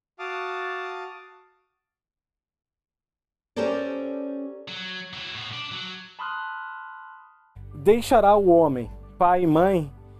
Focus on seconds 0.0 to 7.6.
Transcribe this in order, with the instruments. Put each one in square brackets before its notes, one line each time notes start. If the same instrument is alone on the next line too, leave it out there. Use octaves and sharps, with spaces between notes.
[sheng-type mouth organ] F#4 F5 A5 D6 D#6
[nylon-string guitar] C#4 G4 A4 A#4 C5 D5
[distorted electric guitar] F#3
F#3 E4
A2 B3
D4
F#3
[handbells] A5 B5 C6 D#6 F6 F#6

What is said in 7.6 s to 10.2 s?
Deixará o homem, pai e mãe,